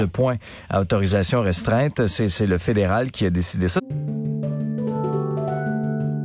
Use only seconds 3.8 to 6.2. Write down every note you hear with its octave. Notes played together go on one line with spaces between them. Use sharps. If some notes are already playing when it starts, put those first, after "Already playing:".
Already playing: C4
D3
A3
D3
D3 D5
A3
A3 B4
A4
D3
F#4
D3 G4
D3
E5
D3 F#5
A3
D3
D3